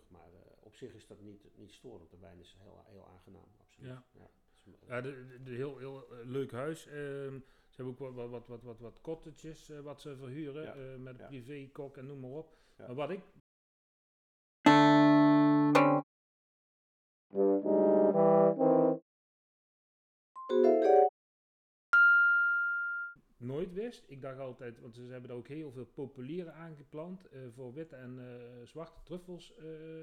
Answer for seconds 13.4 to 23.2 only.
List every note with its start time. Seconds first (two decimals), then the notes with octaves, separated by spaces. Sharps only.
14.66 D3 A3 D4
15.75 G3 C4 C#4
17.34 G2
17.62 D2 G3 G#3 D#4
18.12 E3 G3
18.58 D#3 E3 C4
20.36 C6
20.49 B3 F#4 G#4 C5
20.63 E4 A4 C5 E5 F5
20.82 G4 G#4 C#5 D5 F#5
20.96 F#5
21.93 F6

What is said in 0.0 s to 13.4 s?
Maar eh, op zich is dat niet, niet storend. De wijn is heel, heel aangenaam, absoluut. Ja. het is, eh, Ja, de, de, de heel, heel eh, leuk huis. Ehm, ze hebben ook wat, wat, wat, wat, wat, cottages wat ze verhuren. Ja, met een ja. privékok en noem maar op. Ja. Maar wat ik